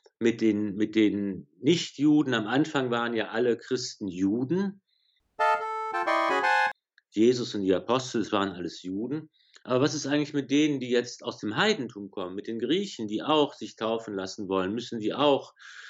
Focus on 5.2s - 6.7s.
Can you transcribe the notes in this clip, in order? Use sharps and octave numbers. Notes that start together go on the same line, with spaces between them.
A4 D#5 F5 A5
A4
F4 A4 G5 A5
E4 D5 D#5 G5 C6 C#6
C#4 F#4 G#4 G#5 B5
C5 F#5 G#5 A5 C6